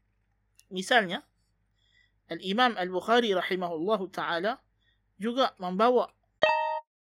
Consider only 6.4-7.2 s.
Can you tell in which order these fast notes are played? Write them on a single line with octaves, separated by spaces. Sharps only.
D#5 A5 A#5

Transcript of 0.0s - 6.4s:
Misalnya, Al-Imam Al-Bukhari rahimahullahu taala juga membawa